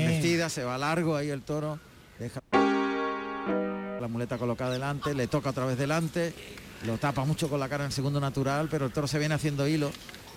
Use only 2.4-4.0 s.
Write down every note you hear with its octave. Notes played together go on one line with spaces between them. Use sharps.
G#3 C#4 G4 A#4
G3 B3 D#4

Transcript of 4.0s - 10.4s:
la muleta colocada delante. Le toca otra vez delante. Lo tapa mucho con la cara en el segundo natural. Pero el toro se viene haciendo hilo.